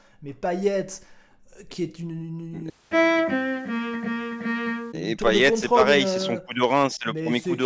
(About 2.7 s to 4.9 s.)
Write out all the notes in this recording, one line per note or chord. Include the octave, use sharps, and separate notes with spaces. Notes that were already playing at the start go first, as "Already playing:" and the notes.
E4
C4
A#3
A#3
A#3